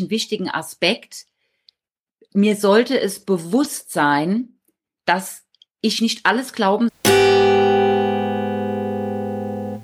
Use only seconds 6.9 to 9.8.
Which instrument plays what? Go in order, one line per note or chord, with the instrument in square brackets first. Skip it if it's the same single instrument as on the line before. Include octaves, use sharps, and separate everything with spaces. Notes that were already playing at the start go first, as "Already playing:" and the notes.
[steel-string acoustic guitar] G#2 B3 G4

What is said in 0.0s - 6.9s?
einen wichtigen Aspekt. Mir sollte es bewusst sein, dass ich nicht alles glauben